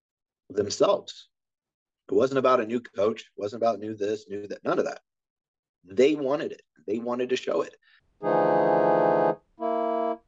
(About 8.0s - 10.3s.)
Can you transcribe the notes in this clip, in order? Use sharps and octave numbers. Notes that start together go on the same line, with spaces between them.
D3 E3 F3 A3 D#4 G#4
A#3 E4